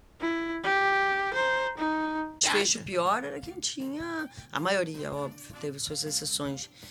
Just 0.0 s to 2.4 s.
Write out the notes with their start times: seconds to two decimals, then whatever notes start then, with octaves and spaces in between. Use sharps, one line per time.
0.21 E4
0.64 G4
1.34 C5 A#5
1.78 D#4